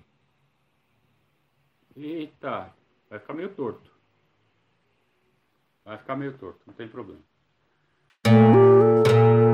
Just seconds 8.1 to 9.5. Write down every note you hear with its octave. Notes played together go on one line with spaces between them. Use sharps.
A#2 A3
G4
A4
C3
A#2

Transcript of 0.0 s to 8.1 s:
Eita, vai ficar meio torto. Vai ficar meio torto, não tem problema.